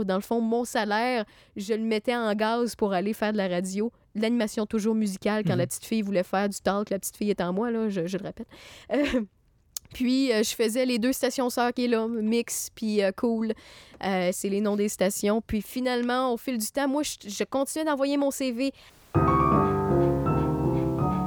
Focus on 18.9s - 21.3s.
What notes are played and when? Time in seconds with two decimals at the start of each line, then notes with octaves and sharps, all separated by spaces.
19.15 D2 C3 E3 D#6
19.28 C#6
19.40 D6
19.52 G2 D3 G3 D#6
19.88 C#2 C#3 F3
20.26 D2 C3 D#3 E6
20.62 C2 C3 E3
20.99 D2 D3 F#3 D#6